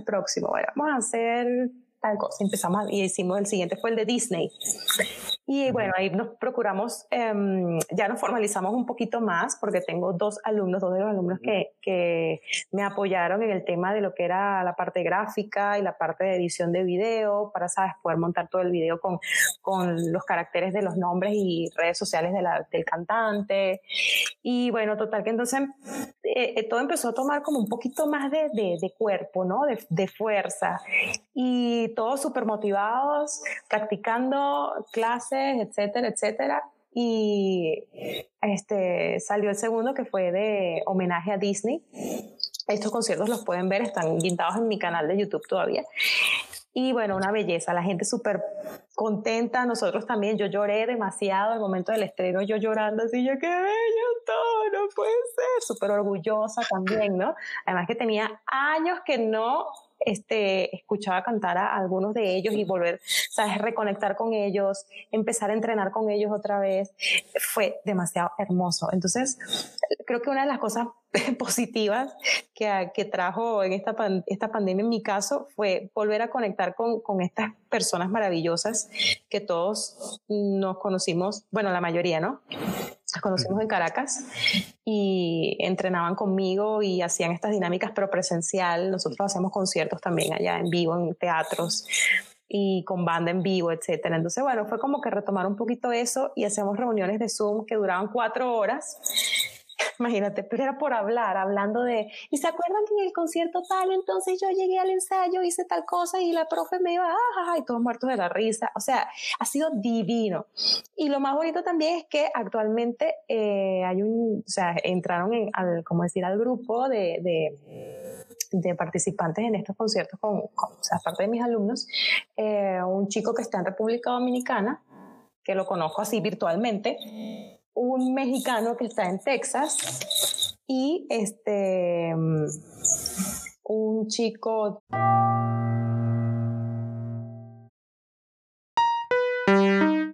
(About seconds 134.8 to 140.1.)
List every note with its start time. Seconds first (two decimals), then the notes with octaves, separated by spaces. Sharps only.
134.93 A#2 G4 E5
138.77 A#5
139.11 B4
139.47 G3
139.81 D#4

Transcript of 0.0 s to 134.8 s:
próximo? Bueno, vamos a hacer tal cosa. Empezamos y hicimos el siguiente, fue el de Disney. Y bueno, ahí nos procuramos, em, ya nos formalizamos un poquito más porque tengo dos alumnos, dos de los alumnos que, que, me apoyaron en el tema de lo que era la parte gráfica y la parte de edición de video para, sabes, poder montar todo el video con, con los caracteres de los nombres y redes sociales de la, del cantante. Y bueno, total que entonces eh, eh, todo empezó a tomar como un poquito más de, de, de cuerpo, ¿no? De, de fuerza. Y todos súper motivados, practicando clases etcétera, etcétera. Y este, salió el segundo que fue de homenaje a Disney. Estos conciertos los pueden ver, están guindados en mi canal de YouTube todavía. Y bueno, una belleza, la gente súper contenta, nosotros también, yo lloré demasiado el momento del estreno, yo llorando así, yo qué bello todo, no puede ser, súper orgullosa también, ¿no? Además que tenía años que no este, escuchaba cantar a algunos de ellos y volver, sabes, reconectar con ellos, empezar a entrenar con ellos otra vez, fue demasiado hermoso. Entonces, creo que una de las cosas positivas que, que trajo en esta, esta pandemia en mi caso fue volver a conectar con, con estas personas maravillosas que todos nos conocimos, bueno, la mayoría, ¿no? Las conocimos en Caracas y entrenaban conmigo y hacían estas dinámicas, pero presencial. Nosotros hacemos conciertos también allá en vivo, en teatros y con banda en vivo, etcétera. Entonces, bueno, fue como que retomar un poquito eso y hacemos reuniones de Zoom que duraban cuatro horas Imagínate, pero era por hablar, hablando de, ¿y se acuerdan que en el concierto tal, entonces yo llegué al ensayo, hice tal cosa y la profe me iba, ah, y todos muertos de la risa. O sea, ha sido divino. Y lo más bonito también es que actualmente eh, hay un, o sea, entraron en, al, como decir, al grupo de, de participantes en estos conciertos, con, aparte de mis alumnos, eh, un chico que está en República Dominicana, que lo conozco así virtualmente, un mexicano que está en Texas y este un chico